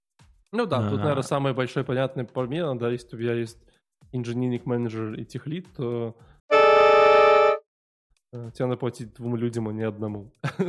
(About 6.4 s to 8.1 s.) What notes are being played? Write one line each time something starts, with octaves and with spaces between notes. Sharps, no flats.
G#4 A4 D5 D#5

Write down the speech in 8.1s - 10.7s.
э, тебе надо платить двум людям, а не одному.